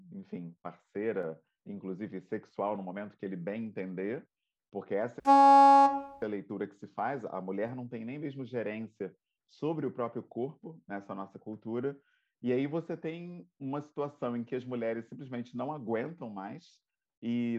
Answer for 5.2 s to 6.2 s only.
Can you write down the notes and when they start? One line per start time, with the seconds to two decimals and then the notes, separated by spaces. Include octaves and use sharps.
5.27 C#4